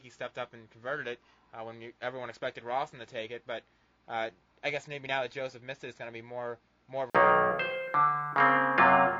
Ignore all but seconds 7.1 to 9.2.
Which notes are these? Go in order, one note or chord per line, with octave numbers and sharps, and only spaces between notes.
B1 D#3 A#3
C5
D3
C#3 A#3 C4
F#2 C3 F#3 A#3 F4